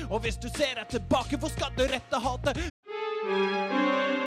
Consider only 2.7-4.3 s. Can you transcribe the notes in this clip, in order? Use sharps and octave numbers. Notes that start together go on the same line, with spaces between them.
G#4 A4
G3 G#5
C4 D4 C5 C#5